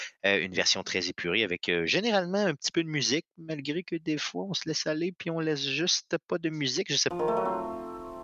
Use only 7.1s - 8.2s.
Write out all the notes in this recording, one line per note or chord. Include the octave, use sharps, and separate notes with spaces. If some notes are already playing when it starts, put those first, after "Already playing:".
F3
D#3
A3
F#3
C4